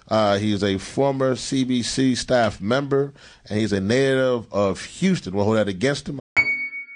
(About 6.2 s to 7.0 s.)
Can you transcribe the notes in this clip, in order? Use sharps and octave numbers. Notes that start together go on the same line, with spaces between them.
C#7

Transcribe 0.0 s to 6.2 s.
Uh, he's a former CBC staff member, and he's a native of Houston. We'll hold that against him.